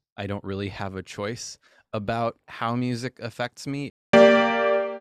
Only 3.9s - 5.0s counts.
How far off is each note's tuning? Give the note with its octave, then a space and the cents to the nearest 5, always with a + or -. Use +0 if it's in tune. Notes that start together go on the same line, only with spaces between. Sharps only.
A#3 -15 G4 +0 D5 +0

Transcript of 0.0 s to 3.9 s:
I don't really have a choice about how music affects me.